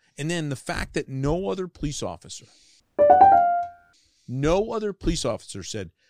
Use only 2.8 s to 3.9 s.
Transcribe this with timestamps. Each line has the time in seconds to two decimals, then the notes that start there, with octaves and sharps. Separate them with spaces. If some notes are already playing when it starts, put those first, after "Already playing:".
2.99 D5
3.10 F#5
3.21 G5
3.32 F5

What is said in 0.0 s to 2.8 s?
And then the fact that no other police officer,